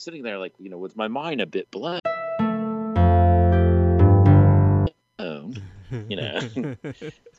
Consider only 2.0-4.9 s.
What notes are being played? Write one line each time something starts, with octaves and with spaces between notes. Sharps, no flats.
E5
A3
F2
G4
G2
G1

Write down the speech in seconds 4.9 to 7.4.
blown. You know,